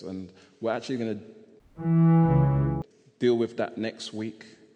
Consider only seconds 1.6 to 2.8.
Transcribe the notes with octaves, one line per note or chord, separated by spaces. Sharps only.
E3
C#2 C#3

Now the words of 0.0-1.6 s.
And we're actually going to